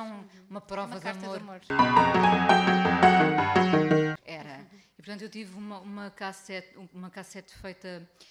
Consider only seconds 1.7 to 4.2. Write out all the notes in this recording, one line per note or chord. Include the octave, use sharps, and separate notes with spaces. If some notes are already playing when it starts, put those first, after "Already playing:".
Already playing: C#2
B2 B5
F2 A#5
F#3
G#5
F2
F#3 G5
F#3
F2
F#3 F#5
D#3
G2
F#3
D#3
D#3